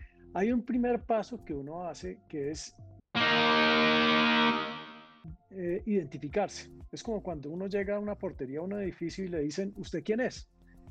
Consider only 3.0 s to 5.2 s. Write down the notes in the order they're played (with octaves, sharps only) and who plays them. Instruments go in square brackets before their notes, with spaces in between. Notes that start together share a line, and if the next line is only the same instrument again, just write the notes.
[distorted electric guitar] A#3 D#4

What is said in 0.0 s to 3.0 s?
Hay un primer paso que uno hace que es